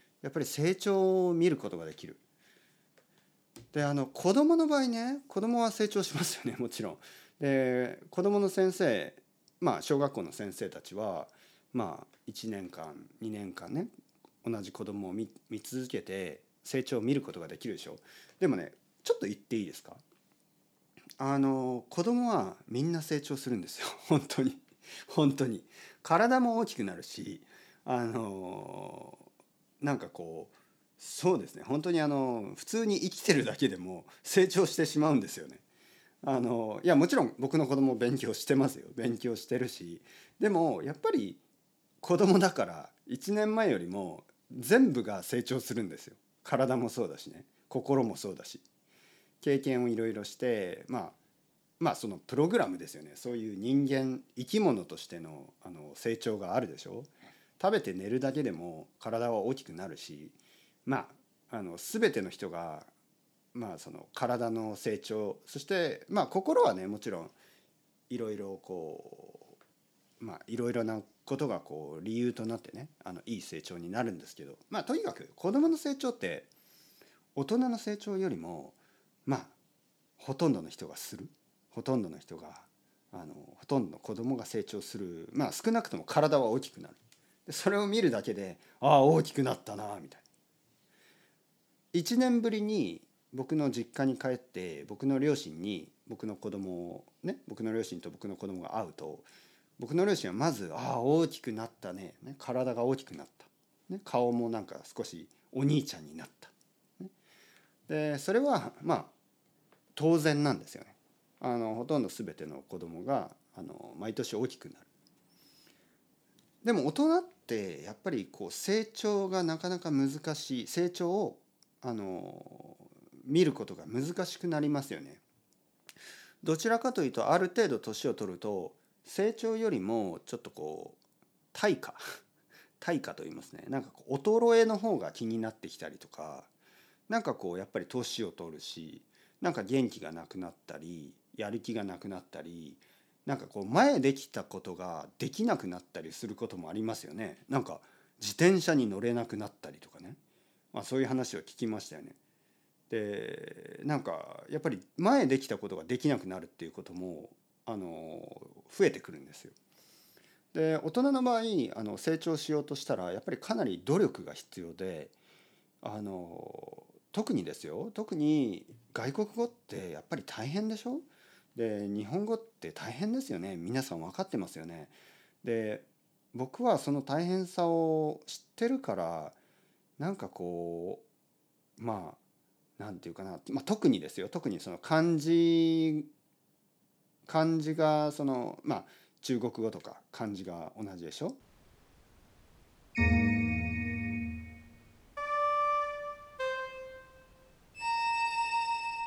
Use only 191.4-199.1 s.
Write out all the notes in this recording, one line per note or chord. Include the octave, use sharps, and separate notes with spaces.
E2 G#2 A#3 A#6 C#7 D#7
D5
C5
A#5 E7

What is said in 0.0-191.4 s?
やっぱり成長を見ることができる。であの子供の場合ね子供は成長しますよね もちろん。で子供の先生まあ小学校の先生たちは まあ1年間2年間ね 同じ子供を見続けて成長を見ることができるでしょ。でもねちょっと言っていいですか？あの子供はみんな成長するんですよ。本当に。本当に。体も大きくなるしあのなんかこうそうですね。本当にあの普通に生きてるだけでも成長してしまうんですよね。あのいやもちろん僕の子供勉強してますよ。勉強してるし。でもやっぱり 子供だから1年前よりも 全部が成長するんですよ。体もそうだしね。心もそうだし。経験をいろいろしてまあまあそのプログラムですよね。そういう人間生き物としてのあの成長があるでしょ。食べて寝るだけでも体は大きくなるし。まああの全ての人がまあその体の成長そしてまあ心はねもちろんいろいろこうまあいろいろなことがこう理由となってねあのいい成長になるんですけどまあとにかく子どもの成長って大人の成長よりもまあほとんどの人がする。ほとんどの人があのほとんどの子供が成長する。まあ少なくとも体は大きくなる。でそれを見るだけでああ大きくなったなみたいな。1年ぶりに 僕の実家に帰って僕の両親に僕の子供をね僕の両親と僕の子供が会うと僕の両親はまず「ああ大きくなったね」ね体が大きくなった、ね、顔もなんか少しお兄ちゃんになった、ね、でそれはまあ当然なんですよね。あのほとんど全ての子供があの毎年大きくなる。でも大人ってやっぱりこう成長がなかなか難しい。成長をあの見ることが難しくなりますよね。どちらかというとある程度年を取ると成長よりもちょっとこう対価。対価と言いますね。なんかこう衰えの方が気になってきたりとかなんかこうやっぱり年を取るしなんか元気がなくなったりやる気がなくなったりなんかこう前できたことができなくなったりすることもありますよね。なんか自転車に乗れなくなったりとかね、まあ、そういう話を聞きましたよね。でなんかやっぱり前できたことができなくなるっていうこともあの増えてくるんですよ。で大人の場合あの成長しようとしたらやっぱりかなり努力が必要であの特にですよ特に外国語ってやっぱり大変でしょ？で日本語って大変ですよね皆さん分かってますよね。で僕はその大変さを知ってるからなんかこうまあ何て言うかな、まあ、特にですよ。特にその漢字漢字がそのまあ中国語とか漢字が同じでしょ？